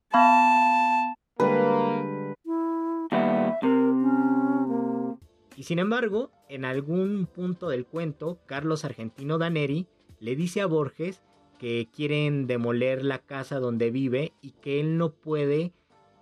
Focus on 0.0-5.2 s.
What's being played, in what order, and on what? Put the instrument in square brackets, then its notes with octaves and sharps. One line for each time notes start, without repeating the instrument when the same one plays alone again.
[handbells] B3 F5 B5 [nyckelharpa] A5
[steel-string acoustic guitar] D3 G3 G#3 [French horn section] A#3 [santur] B4
[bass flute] E4
[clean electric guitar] D#2 G3 B3 [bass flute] E5
[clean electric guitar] C3 [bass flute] A#4
[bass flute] C#4
A#3